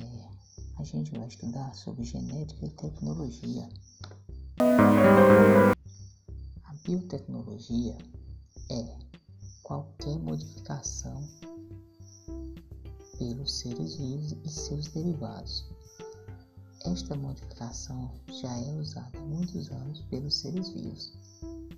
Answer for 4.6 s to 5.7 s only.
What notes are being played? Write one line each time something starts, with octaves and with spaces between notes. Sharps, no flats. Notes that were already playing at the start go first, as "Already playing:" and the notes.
Already playing: B3 D#5 E5
G#2 D5
C#5
G3
C5
G#2
A#4
B4